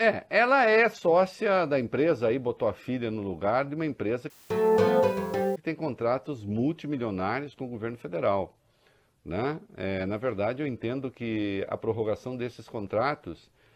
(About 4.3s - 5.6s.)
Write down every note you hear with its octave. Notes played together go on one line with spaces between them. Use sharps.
F#3 A3
F3 A3 B3
G3 B4
F2
G3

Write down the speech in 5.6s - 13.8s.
que tem contratos multimilionários com o governo federal. Né? É, na verdade, eu entendo que a prorrogação desses contratos